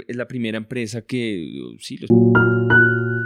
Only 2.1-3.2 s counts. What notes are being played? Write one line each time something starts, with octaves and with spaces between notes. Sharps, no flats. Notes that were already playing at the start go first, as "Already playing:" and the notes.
Already playing: A#2 F#3
F6
F#6